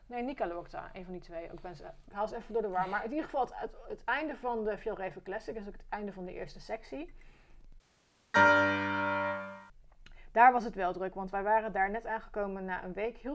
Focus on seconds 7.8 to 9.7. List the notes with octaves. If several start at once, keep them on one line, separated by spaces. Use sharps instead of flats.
G2 D5 A#5 F6 G6 A#6